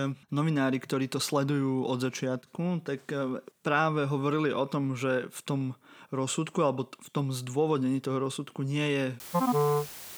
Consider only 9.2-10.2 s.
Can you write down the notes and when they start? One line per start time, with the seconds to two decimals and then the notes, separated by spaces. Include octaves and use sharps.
9.34 F3
9.40 C4
9.47 B3
9.53 D3